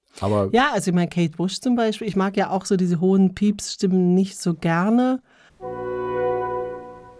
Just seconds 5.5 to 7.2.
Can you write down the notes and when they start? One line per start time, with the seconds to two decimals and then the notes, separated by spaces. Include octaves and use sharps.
5.62 A#1 F#4 B4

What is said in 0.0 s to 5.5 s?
Aber ja, also ich meine, Kate Bush zum Beispiel, ich mag ja auch so diese hohen Pieps-Stimmen nicht so gerne.